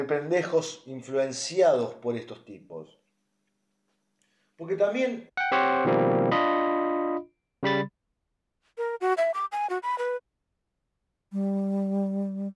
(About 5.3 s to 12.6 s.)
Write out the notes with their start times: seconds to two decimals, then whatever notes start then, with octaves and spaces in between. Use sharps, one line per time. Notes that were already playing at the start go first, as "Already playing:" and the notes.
5.37 F#5 G5
5.52 C4 G4 C5 C#5 F#5
5.85 B2 D#3 F3 G3 A#3 C4
6.32 D4 F4 D#5 B5
7.63 C#3 G3 B5 A6
8.78 A#4
9.01 F#4
9.17 E5
9.34 D6
9.52 G#5
9.70 F#4
9.83 B5
9.98 B4
11.33 G3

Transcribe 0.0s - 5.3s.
pendejos influenciados por estos tipos. Porque también